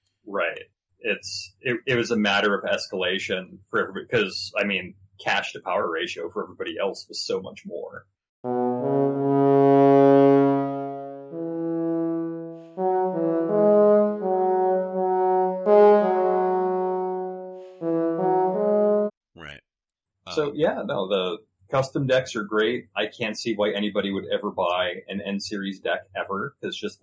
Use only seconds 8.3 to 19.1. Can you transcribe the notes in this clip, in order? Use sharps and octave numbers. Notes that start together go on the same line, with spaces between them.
B2
C#3
C#3
E3
F#3
E3
G#3
F#3
F#3
G#3
F#3
E3
F#3
G#3